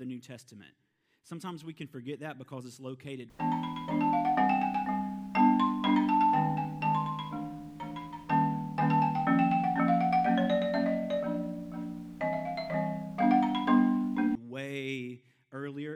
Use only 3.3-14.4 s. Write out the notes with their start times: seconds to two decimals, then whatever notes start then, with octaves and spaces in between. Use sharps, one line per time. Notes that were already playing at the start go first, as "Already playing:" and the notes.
3.39 E3 G#3 B3 D4 A5
3.52 A#5
3.63 B5
3.76 B5
3.88 E3 G#3 B3 D4 A#5
4.01 A5
4.13 F5
4.25 F#5
4.37 G3 C4 F#5
4.49 G5
4.62 G#5
4.74 G#5
4.86 G3 C4
5.35 G3 B3 D4 A5
5.60 C6
5.84 G3 B3 D4 B5
5.96 A#5
6.09 A5
6.21 A5
6.33 D#3 G#3 C4 G5
6.57 G#5
6.82 D#3 G#3 C4 A5
6.95 C6
7.06 C6
7.19 B5
7.31 E3 A3 D4
7.80 E3 A3 D4 A#5
7.96 B5
8.13 A#5
8.29 D#3 G3 A#3 C#4 A5
8.78 D#3 G3 A#3 C#4 G#5
8.90 A5
9.02 G#5
9.15 G5
9.27 F3 A#3 C#4
9.39 G5
9.51 G5
9.64 F#5
9.76 F3 A#3 C#4
9.88 F5
10.01 F#5
10.13 F#5
10.24 F#3 A#3 C#4 F#5
10.38 C#5
10.50 D5
10.62 D5
10.74 F#3 A#3 C#4 E5
10.86 D#5
11.10 D5
11.23 F3 A#3 D4
11.71 F3 A#3 D4
12.21 E3 G3 C4 D#5
12.33 E5
12.45 F5
12.57 E5
12.70 E3 G3 C4 D#5
13.18 G3 B3 D4 F5
13.31 F#5
13.43 A#5
13.55 B5
13.67 G3 B3 D4 C6
14.17 A#3 D4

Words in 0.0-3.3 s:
the New Testament. Sometimes we can forget that because it's located